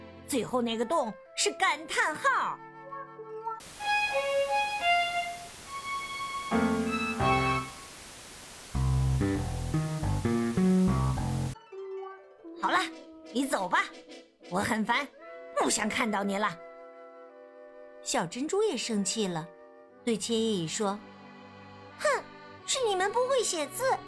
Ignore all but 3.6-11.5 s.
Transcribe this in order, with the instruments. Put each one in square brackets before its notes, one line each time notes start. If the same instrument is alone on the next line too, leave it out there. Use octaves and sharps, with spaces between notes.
[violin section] G#5
C#5
G#5
F5
C#6
[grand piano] F2 A3 A#3
[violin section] E6
[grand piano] C2 F2 C3 [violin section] G5 C#6 E6
[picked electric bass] C2
G2
E1
D#3
G1
A#2
F#3
C2
F1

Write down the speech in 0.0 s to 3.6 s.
最后那个洞是感叹号。”